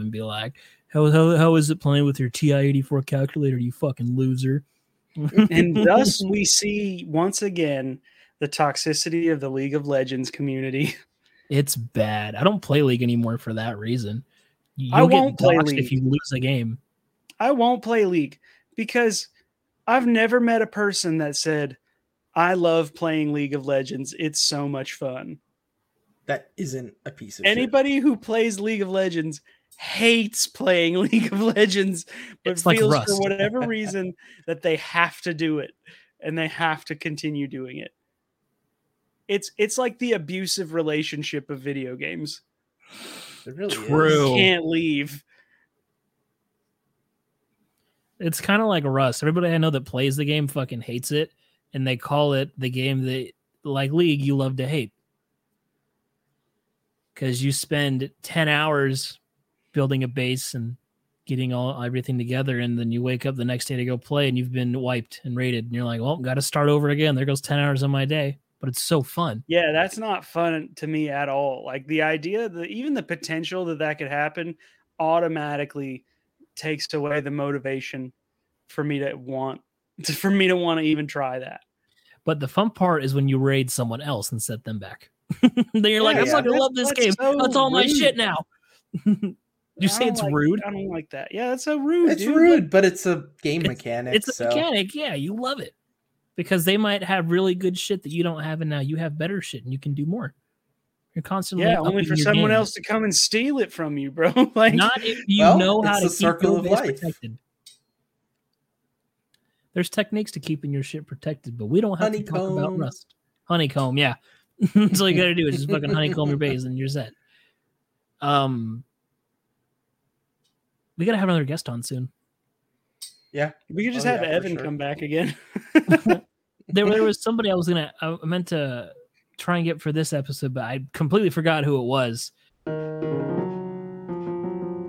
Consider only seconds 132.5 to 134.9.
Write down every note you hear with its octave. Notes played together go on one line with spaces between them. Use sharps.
D#3
D#3
C#3
D#3
F3
F#3
F3
F3
F#3
F3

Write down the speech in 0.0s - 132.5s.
and be like, "How how how is it playing with your TI eighty four calculator? You fucking loser!" and thus we see once again the toxicity of the League of Legends community. it's bad. I don't play League anymore for that reason. You'll I get won't play doxxed if you lose a game. I won't play League because I've never met a person that said, I love playing League of Legends. It's so much fun. That isn't a piece of shit. Anybody who plays League of Legends hates playing League of Legends, but It's like feels for whatever reason that they have to do it and they have to continue doing it. it's it's like the abusive relationship of video games. It really True. You can't leave. It's kind of like Rust. Everybody I know that plays the game fucking hates it, and they call it the game that, like League, you love to hate. Because you spend 10 hours building a base and getting all everything together, and then you wake up the next day to go play, and you've been wiped and rated, and you're like, well, got to start over again. There goes 10 hours of my day, but it's so fun. Yeah, that's not fun to me at all. Like the idea that even the potential that that could happen automatically takes away the motivation for me to want for me to want to even try that. But the fun part is when you raid someone else and set them back. then you're like, Yeah, I yeah. fucking That's- love this that's game. so That's all my rude. shit now. you say it's like- rude. I don't like that. Yeah, that's so rude. It's dude. rude, but it's a game It's- mechanic. It's a so. mechanic. Yeah, you love it because they might have really good shit that you don't have, and now you have better shit and you can do more. You're constantly Yeah, only for someone game. else to come and steal it from you, bro. like Not if you Well, know how it's to the keep circle your of base life. protected. There's techniques to keeping your shit protected, but we don't have to talk about rust. Honeycomb, yeah. That's all you gotta do is just fucking honeycomb your base and you're set. Um, we gotta have another guest on soon. Yeah. we could just Oh, have yeah, Evan sure. come back again. There, there was somebody I was gonna, I meant to try and get for this episode, but I completely forgot who it was,